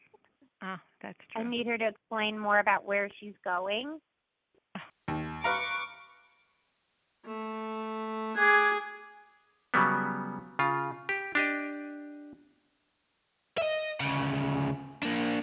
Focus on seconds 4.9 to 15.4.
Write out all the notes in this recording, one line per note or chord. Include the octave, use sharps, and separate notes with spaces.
D#2
B4 F5 A#5 C#6 D6
A3
G#4 D6 F#6 G#6
C#3 F#3 G3 B3
C#3 F4
G4
D4 G4 D#5
D#5 E5
D2 C#3
A#3 D4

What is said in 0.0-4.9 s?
Oh, that's true. I need her to explain more about where she's going